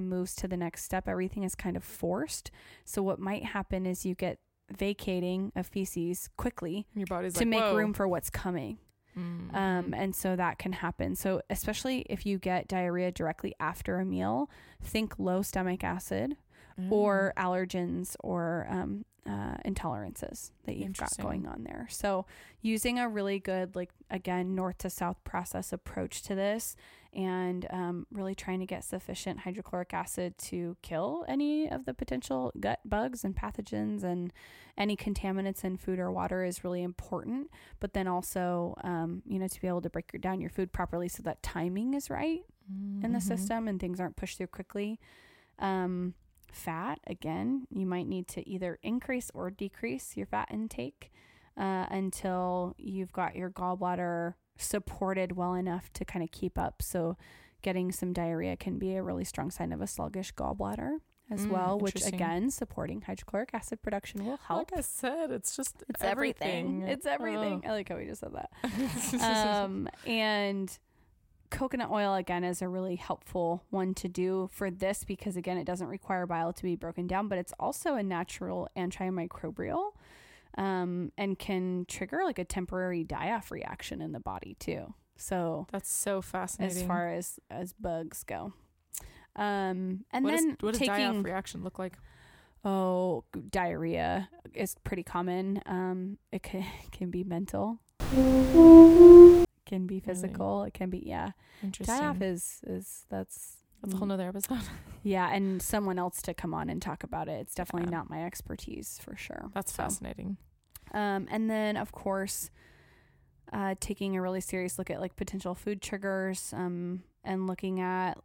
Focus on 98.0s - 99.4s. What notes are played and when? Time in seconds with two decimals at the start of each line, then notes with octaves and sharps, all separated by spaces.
98.13 C4
98.54 E4
98.96 F4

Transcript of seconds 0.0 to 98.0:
of moves to the next step, everything is kind of forced. So, what might happen is you get vacating of feces quickly Your body's to like, make Whoa. room for what's coming. Mm. Um, and so that can happen. So, especially if you get diarrhea directly after a meal, think low stomach acid Mm. or allergens or um, uh, intolerances that you've got going on there. So, using a really good, like, again, north to south process approach to this and um, really trying to get sufficient hydrochloric acid to kill any of the potential gut bugs and pathogens and any contaminants in food or water is really important. But then also, um, you know, to be able to break down your food properly so that timing is right in the Mhm. system and things aren't pushed through quickly. Um, fat, again, you might need to either increase or decrease your fat intake uh, until you've got your gallbladder supported well enough to kind of keep up. So, getting some diarrhea can be a really strong sign of a sluggish gallbladder as Mm, well, which again, supporting hydrochloric acid production will help. Like I said, it's just It's everything. It's everything. I like how we just said that. um, and coconut oil again is a really helpful one to do for this because again it doesn't require bile to be broken down but it's also a natural antimicrobial um, and can trigger like a temporary die-off reaction in the body too so That's so fascinating. as far as as bugs go um and what, is, then what does taking die-off reaction look like? oh diarrhea is pretty common um it can, can be mental